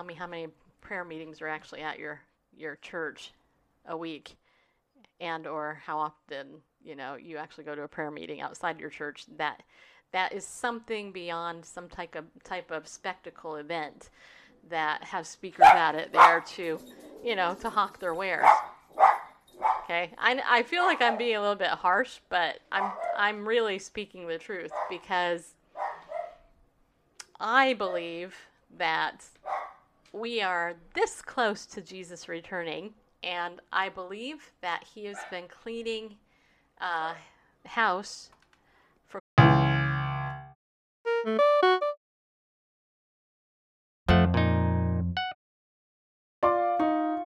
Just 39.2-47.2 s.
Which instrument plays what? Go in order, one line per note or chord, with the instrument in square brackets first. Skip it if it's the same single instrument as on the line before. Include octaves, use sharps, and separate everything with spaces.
[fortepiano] C#2 E3
[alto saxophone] A#4
A3
D5
F#4
D5
[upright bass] F2 [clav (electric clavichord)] F3 A3 F#5
[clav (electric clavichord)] A#2 D#4
F#5
[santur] F4 [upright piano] D5 C6 D6
[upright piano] D#4 [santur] C#6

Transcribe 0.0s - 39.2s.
me how many prayer meetings are actually at your your church a week and or how often you know you actually go to a prayer meeting outside your church that that is something beyond some type of type of spectacle event that have speakers at it there to you know to hawk their wares. Okay? I, I feel like i'm being a little bit harsh but i'm i'm really speaking the truth because i believe that we are this close to jesus returning and i believe that he has been cleaning uh, house for